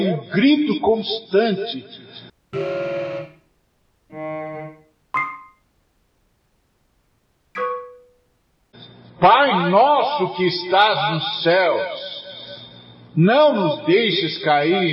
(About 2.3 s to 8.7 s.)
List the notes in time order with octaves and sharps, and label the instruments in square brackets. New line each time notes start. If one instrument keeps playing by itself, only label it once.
[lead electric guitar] D#3 E4 [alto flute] F4 [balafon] G4 [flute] C#5
[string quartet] D#3
[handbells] C6 D#6 C7
B4 C#6 D#6 G#6 B6 D7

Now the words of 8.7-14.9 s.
Pai nosso que estás nos céus, não nos deixes cair